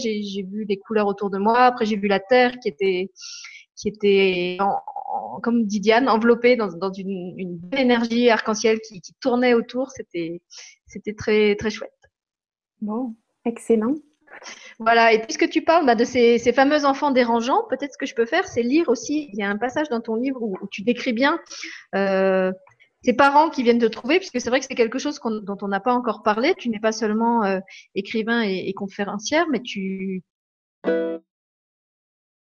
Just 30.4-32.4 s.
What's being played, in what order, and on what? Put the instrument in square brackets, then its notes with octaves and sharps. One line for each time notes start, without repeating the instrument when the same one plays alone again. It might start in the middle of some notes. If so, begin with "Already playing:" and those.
[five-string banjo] G3 B3 E4 B4